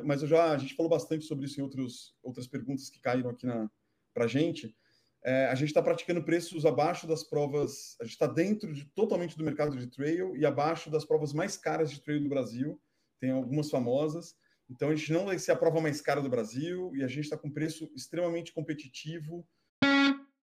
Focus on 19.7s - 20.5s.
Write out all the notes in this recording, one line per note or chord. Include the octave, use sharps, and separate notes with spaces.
C#4